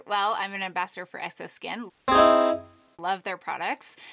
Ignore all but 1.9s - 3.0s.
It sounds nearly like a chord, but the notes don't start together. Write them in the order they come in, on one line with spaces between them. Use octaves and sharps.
C4 G#4 D#4 E4